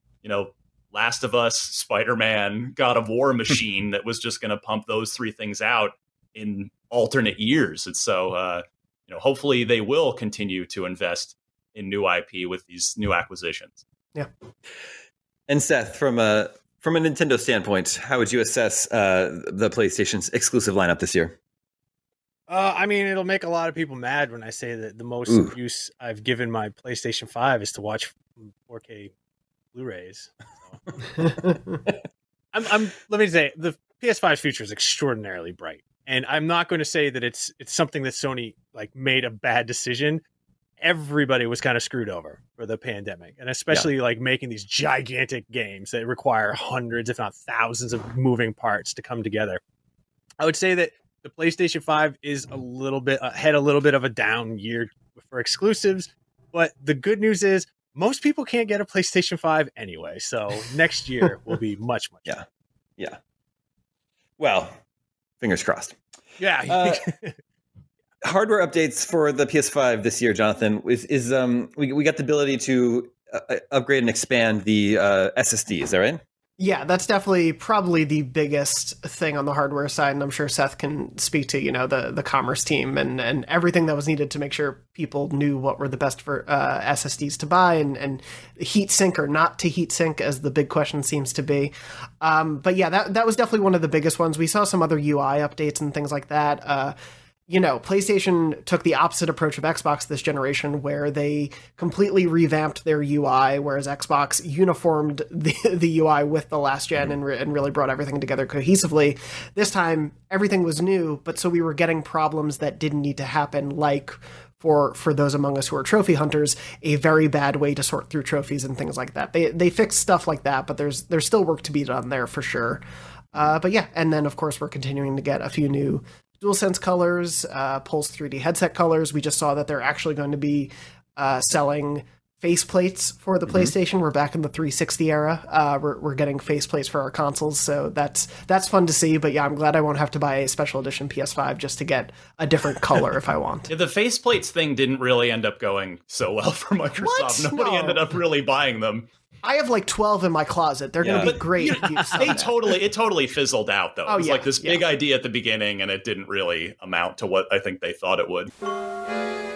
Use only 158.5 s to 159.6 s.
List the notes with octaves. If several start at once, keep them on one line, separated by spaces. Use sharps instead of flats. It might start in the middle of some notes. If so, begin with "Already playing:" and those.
G#3 G4 F5 C#6
A3 F#4 G#4 B4 D5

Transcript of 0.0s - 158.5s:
you know, Last of Us, Spider Man, God of War machine that was just going to pump those three things out in alternate years. And so, uh, you know, hopefully they will continue to invest in new IP with these new acquisitions. Yeah. And Seth, from a from a Nintendo standpoint, how would you assess uh, the PlayStation's exclusive lineup this year? Uh, I mean, it'll make a lot of people mad when I say that the most Ooh. use I've given my PlayStation 5 is to watch 4K Blu-rays. So. I'm, I'm, let me say the PS5's future is extraordinarily bright, and I'm not going to say that it's it's something that Sony like made a bad decision everybody was kind of screwed over for the pandemic and especially yeah. like making these gigantic games that require hundreds if not thousands of moving parts to come together i would say that the playstation 5 is a little bit uh, had a little bit of a down year for exclusives but the good news is most people can't get a playstation 5 anyway so next year will be much much yeah better. yeah well fingers crossed yeah uh, hardware updates for the PS5 this year, Jonathan, is, is um we we got the ability to uh, uh upgrade and expand the uh, SSD. Is that right? Yeah, that's definitely probably the biggest thing on the hardware side, and I'm sure Seth can speak to you know the the commerce team and and everything that was needed to make sure people knew what were the best for uh, SSDs to buy and and heat sink or not to heat sink as the big question seems to be. Um, but yeah, that that was definitely one of the biggest ones. We saw some other UI updates and things like that. Uh, you know, PlayStation took the opposite approach of Xbox this generation, where they completely revamped their UI, whereas Xbox uniformed the, the UI with the last gen and, re- and really brought everything together cohesively. This time, everything was new, but so we were getting problems that didn't need to happen, like for for those among us who are trophy hunters, a very bad way to sort through trophies and things like that. They they fixed stuff like that, but there's there's still work to be done there for sure. Uh, but yeah, and then of course we're continuing to get a few new DualSense colors, uh, Pulse 3D headset colors. We just saw that they're actually going to be uh, selling faceplates for the mm-hmm. PlayStation. We're back in the 360 era. Uh, we're, we're getting faceplates for our consoles, so that's that's fun to see. But yeah, I'm glad I won't have to buy a special edition PS5 just to get a different color if I want. Yeah, the faceplates thing didn't really end up going so well for Microsoft. What? Nobody no. ended up really buying them. I have like twelve in my closet. They're yeah. going to be great. You know, they totally it totally fizzled out though. Oh, it was yeah, like this big idea at the beginning, and it didn't really amount to what I think they thought it would.